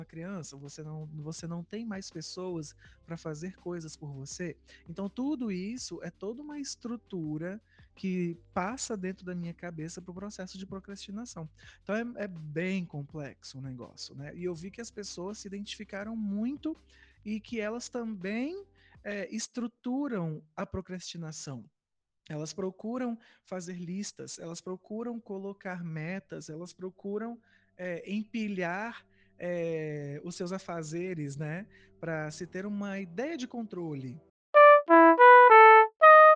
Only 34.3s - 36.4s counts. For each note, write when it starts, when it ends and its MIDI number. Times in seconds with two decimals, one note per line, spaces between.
34.55 34.76 74
34.89 35.12 64
35.19 35.46 71
35.49 35.82 69
36.02 36.32 75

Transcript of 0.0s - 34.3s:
criança, você não, você não tem mais pessoas para fazer coisas por você. Então, tudo isso é toda uma estrutura que passa dentro da minha cabeça para o processo de procrastinação. Então, é, é bem complexo o negócio. Né? E eu vi que as pessoas se identificaram muito e que elas também é, estruturam a procrastinação. Elas procuram fazer listas, elas procuram colocar metas, elas procuram é, empilhar é, os seus afazeres, né? Para se ter uma ideia de controle.